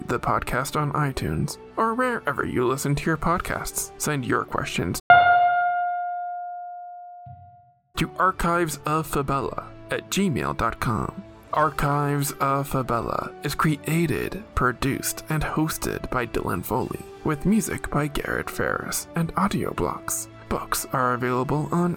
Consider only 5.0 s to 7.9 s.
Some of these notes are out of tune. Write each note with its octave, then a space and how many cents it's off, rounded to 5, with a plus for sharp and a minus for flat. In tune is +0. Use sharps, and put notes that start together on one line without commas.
F5 +25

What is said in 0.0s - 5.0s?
the podcast on iTunes or wherever you listen to your podcasts. Send your questions